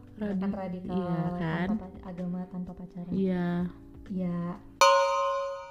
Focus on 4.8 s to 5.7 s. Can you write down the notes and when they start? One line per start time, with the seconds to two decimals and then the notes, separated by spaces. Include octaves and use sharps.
4.81 C#5 A#5 C6 D#6 D7